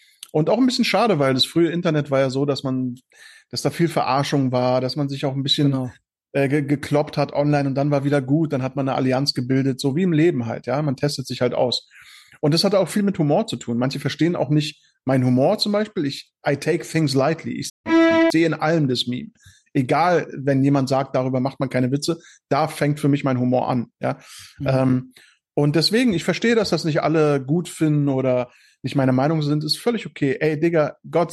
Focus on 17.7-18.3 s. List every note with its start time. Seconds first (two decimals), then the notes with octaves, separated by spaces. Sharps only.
17.89 E4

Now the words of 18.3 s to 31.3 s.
sehe in allem das Meme. Egal, wenn jemand sagt, darüber macht man keine Witze, da fängt für mich mein Humor an, ja. Mhm. Ähm, und deswegen, ich verstehe, dass das nicht alle gut finden oder nicht meine Meinung sind, ist völlig okay. Ey, Digga, Gott